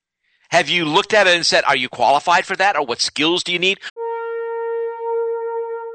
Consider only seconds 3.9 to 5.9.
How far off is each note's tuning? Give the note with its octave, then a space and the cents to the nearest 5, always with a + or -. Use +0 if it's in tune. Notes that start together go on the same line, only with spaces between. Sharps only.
A#4 -20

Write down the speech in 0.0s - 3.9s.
Have you looked at it and said, are you qualified for that? Or what skills do you need?